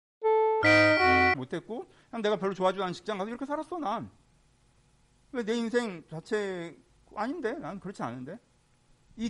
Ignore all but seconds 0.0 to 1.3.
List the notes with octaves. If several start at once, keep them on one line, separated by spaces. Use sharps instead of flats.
A4
G#2 D#4 F6 B6 D7
F2 F#4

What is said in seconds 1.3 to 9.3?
못했고 그냥 내가 별로 좋아하지 않은 직장 가서 이렇게 살았어 난. 왜내 인생 자체 아닌데? 난 그렇지 않은데. 이